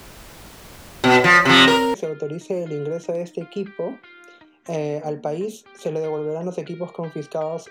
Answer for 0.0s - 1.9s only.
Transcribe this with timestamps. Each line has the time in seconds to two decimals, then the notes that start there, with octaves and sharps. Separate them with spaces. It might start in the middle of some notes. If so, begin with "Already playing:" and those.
1.04 B2
1.24 F3
1.45 C3 F3
1.68 A#4